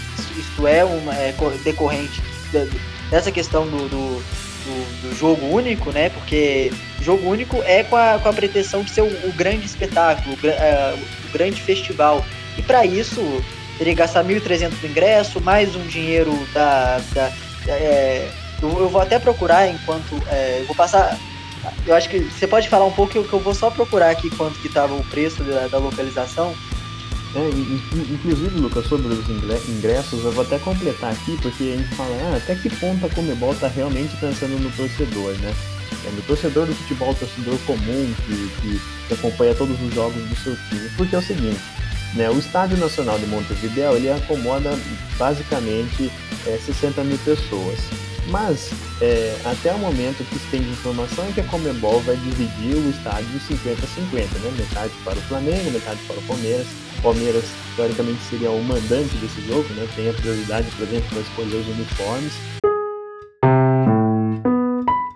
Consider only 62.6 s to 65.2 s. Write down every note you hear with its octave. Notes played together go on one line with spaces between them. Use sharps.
G#4
C3
A2
B3
B5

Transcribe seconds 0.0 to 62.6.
isso é uma é, decorrente dessa questão do, do do, do, jogo único, né? Porque jogo único é com a, com a pretensão de ser o, o grande espetáculo, o, uh, o, grande festival. E para isso, teria que gastar 1.300 no ingresso, mais um dinheiro da. da é, eu, eu, vou até procurar enquanto. É, eu vou passar. Eu acho que você pode falar um pouco que eu, que eu vou só procurar aqui quanto que estava o preço da, da localização. É, inclusive, Lucas, sobre os ingressos, eu vou até completar aqui, porque a gente fala, ah, até que ponto a Comebol está realmente pensando no torcedor, né? É, no torcedor do futebol, torcedor comum, que, que, acompanha todos os jogos do seu time. Porque é o seguinte, né, o Estádio Nacional de Montevideo, ele acomoda basicamente é, 60 mil pessoas. Mas, é, até o momento que se tem de informação é que a Comebol vai dividir o estádio de 50 a 50, né? Metade para o Flamengo, metade para o Palmeiras Palmeiras, teoricamente, seria o mandante desse jogo, né? tem a prioridade, por exemplo, para escolher os uniformes,